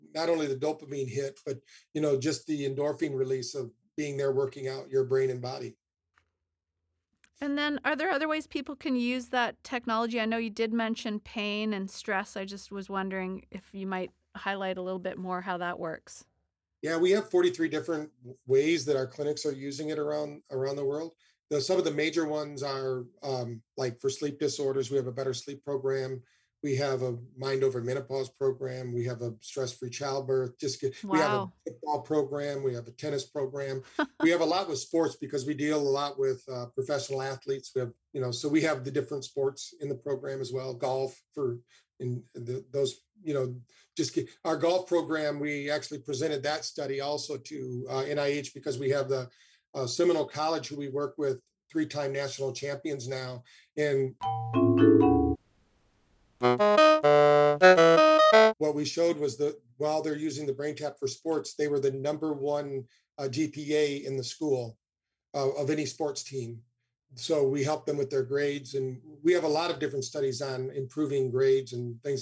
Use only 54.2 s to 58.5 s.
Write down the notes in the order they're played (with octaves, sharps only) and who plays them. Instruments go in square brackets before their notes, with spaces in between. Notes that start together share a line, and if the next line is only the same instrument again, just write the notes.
[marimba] A#2 G5 B5
A2 C4 C#4 F4 E5
C#4 D4 E4 F#4 G#4 A4
D#2 C#4 F#5 B5
[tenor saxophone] B2
G#3
D#4
D3
F#3
E3
D#4
D#5
A3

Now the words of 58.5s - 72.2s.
what we showed was that while they're using the BrainTap for sports, they were the number one uh, GPA in the school uh, of any sports team. So we help them with their grades, and we have a lot of different studies on improving grades and things